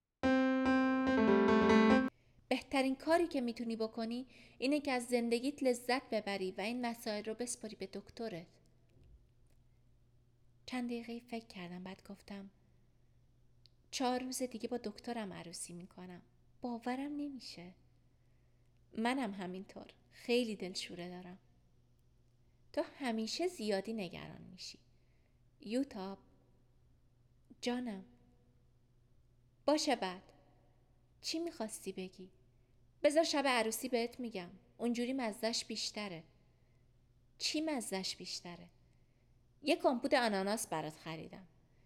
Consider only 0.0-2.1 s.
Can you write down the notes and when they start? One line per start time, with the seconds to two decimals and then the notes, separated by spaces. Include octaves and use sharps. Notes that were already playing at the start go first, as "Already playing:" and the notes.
0.23 C4
0.65 C4
1.07 C4
1.17 A3
1.28 G3
1.48 A3
1.61 G3
1.69 A3
1.90 C4